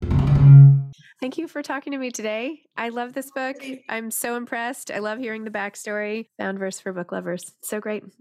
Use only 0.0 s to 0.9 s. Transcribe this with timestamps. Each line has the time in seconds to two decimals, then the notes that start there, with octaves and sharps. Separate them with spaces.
0.02 F2
0.10 D3
0.19 G2
0.27 D3
0.35 C#3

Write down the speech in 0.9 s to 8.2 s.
thank you for talking to me today. I love this book. I'm so impressed. I love hearing the backstory. Found verse for book lovers. So great.